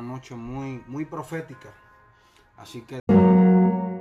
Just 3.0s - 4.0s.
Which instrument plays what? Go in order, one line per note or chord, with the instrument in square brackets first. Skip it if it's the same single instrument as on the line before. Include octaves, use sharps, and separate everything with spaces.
[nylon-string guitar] F#3 A#3